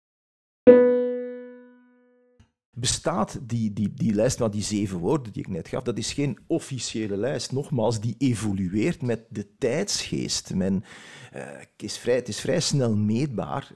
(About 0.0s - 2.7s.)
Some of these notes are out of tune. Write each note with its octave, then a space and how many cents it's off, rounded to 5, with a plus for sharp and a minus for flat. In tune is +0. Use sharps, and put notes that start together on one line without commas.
B3 +0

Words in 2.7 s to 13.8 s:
bestaat die, die, die lijst van die zeven woorden die ik net gaf, dat is geen officiële lijst. Nogmaals, die evolueert met de tijdsgeest. Men, het, is vrij, het is vrij snel meetbaar.